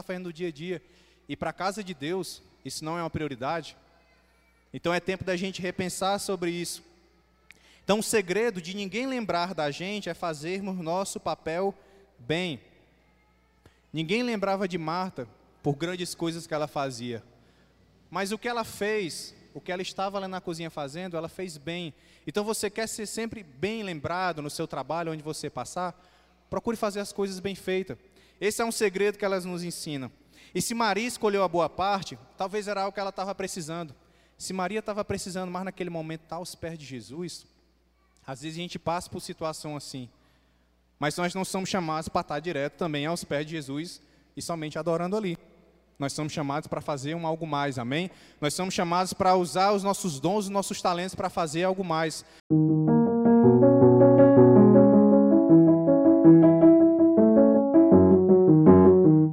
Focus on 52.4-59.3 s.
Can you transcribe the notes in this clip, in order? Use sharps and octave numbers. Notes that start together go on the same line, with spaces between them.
D#3
D#3
A#3
A#3
A#3
B2
C#4
B2
C#4
C#4
B2
G#3
C#4
G#3
C#4
E4
E3
E4
C#4
E4
E3
E4
E4
E4
E4
A3
C#4
C#4
E4
F#2
F#3
F#3
D#3
F#2
F#3
D#3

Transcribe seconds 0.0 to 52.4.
fazendo no dia a dia. E para a casa de Deus, isso não é uma prioridade. Então é tempo da gente repensar sobre isso. Então o segredo de ninguém lembrar da gente é fazermos nosso papel bem. Ninguém lembrava de Marta por grandes coisas que ela fazia. Mas o que ela fez, o que ela estava lá na cozinha fazendo, ela fez bem. Então você quer ser sempre bem lembrado no seu trabalho, onde você passar? Procure fazer as coisas bem feitas. Esse é um segredo que elas nos ensinam. E se Maria escolheu a boa parte, talvez era algo que ela estava precisando. Se Maria estava precisando mais naquele momento estar aos pés de Jesus, às vezes a gente passa por situação assim. Mas nós não somos chamados para estar direto também aos pés de Jesus e somente adorando ali. Nós somos chamados para fazer um algo mais, amém? Nós somos chamados para usar os nossos dons, os nossos talentos para fazer algo mais.